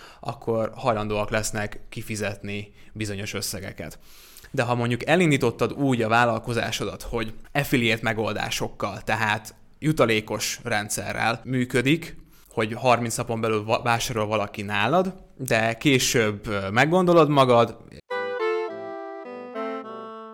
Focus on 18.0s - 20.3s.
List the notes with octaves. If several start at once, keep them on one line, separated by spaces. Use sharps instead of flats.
A2 G3 G4 B4
F4 A4
A2 F3 A3 E4 G4
A2 G3 B3
A3 C4
B2 G3 A3